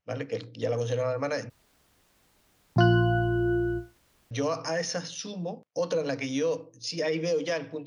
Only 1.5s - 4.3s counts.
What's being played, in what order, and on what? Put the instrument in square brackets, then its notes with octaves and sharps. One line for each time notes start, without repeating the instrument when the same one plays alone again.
[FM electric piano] A#1 F4 F#6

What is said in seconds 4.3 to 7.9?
Yo a esa sumo otra en la que yo, sí, ahí veo ya el punto